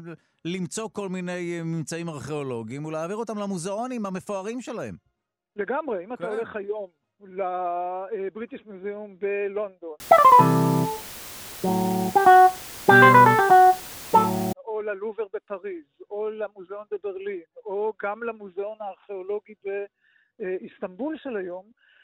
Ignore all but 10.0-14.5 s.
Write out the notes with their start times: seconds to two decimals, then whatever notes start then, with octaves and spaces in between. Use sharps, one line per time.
10.11 E5
10.18 D5
10.25 C5
10.32 B4
10.39 C3 E3 G3 A4
11.64 A2 F#3
12.15 G4
12.26 F#4
12.88 B2 G3 G4
13.02 C5
13.14 B4
13.26 A4
13.39 G4
13.50 F#4
14.13 A2 F#3 A4